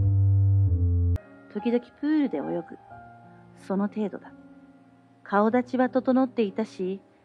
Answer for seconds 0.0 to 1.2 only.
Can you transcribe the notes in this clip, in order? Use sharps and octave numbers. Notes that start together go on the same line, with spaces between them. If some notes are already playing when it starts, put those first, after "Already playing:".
Already playing: G2
F2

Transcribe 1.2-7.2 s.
時々プールで泳ぐ。その程度だ。顔立ちは整っていたし、